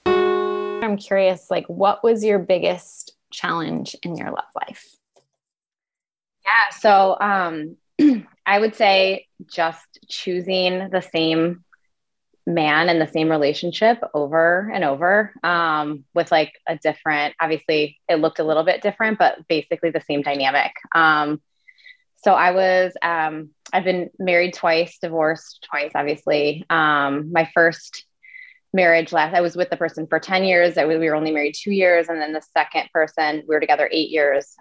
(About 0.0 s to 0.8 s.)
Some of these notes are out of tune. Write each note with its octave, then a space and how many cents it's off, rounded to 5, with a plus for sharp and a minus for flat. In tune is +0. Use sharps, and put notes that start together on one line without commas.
G#3 -15 F#4 -20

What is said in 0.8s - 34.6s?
i'm curious like what was your biggest challenge in your love life yeah so um i would say just choosing the same man in the same relationship over and over um, with like a different obviously it looked a little bit different but basically the same dynamic. Um, so i was um, i've been married twice divorced twice obviously. Um, my first marriage last i was with the person for 10 years I, we were only married two years and then the second person we were together eight years